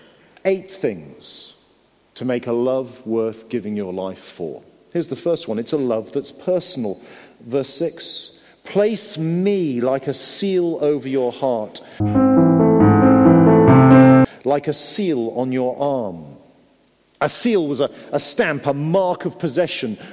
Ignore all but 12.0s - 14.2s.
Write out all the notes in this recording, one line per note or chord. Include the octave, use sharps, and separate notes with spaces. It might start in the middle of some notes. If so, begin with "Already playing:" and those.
Already playing: G#2
C4
E3
A3
G#2
C4
E3
A3
C3
C4